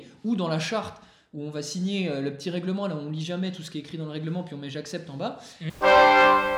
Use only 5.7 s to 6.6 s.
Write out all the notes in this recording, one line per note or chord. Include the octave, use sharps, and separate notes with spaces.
G3 D4 G4 C5